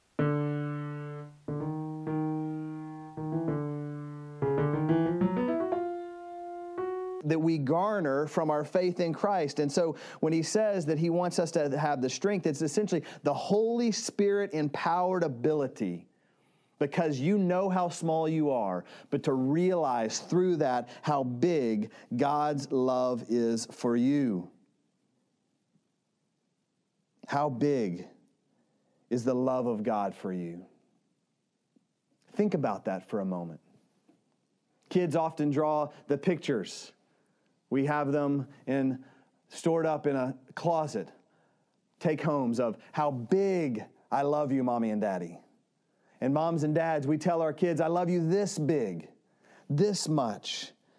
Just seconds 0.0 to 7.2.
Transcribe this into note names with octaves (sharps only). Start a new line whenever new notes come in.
D3
D3
D#3
D#3
D#3
E3
D3
C#3
D3
D#3
E3
F3
F#3
B3
E4
F#4
F4
F#4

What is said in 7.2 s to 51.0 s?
that we garner from our faith in Christ. And so when he says that he wants us to have the strength, it's essentially the Holy Spirit empowered ability because you know how small you are, but to realize through that how big God's love is for you. How big is the love of God for you? Think about that for a moment. Kids often draw the pictures. We have them in, stored up in a closet, take homes of how big I love you, mommy and daddy. And moms and dads, we tell our kids, I love you this big, this much.